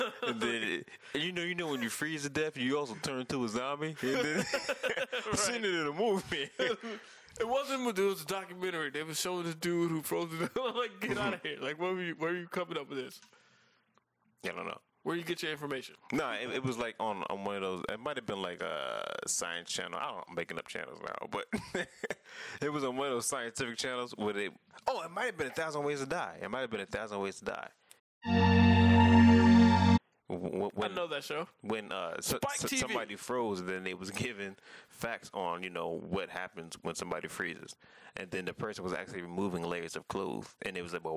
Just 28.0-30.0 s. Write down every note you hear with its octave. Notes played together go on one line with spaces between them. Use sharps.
F#2 A#3 A5 A#5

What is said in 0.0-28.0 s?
and then it, and you know, you know, when you freeze to death, you also turn into a zombie. And then I've seen it in a movie. It wasn't. It was a documentary. They were showing this dude who froze to death. I'm like, get out of here! Like, where were you? Where are you coming up with this? I don't know. Where you get your information? No, it, it was like on, on one of those. It might have been like a science channel. I don't. I'm making up channels now, but it was on one of those scientific channels where they. Oh, it might have been a thousand ways to die. It might have been a thousand ways to die.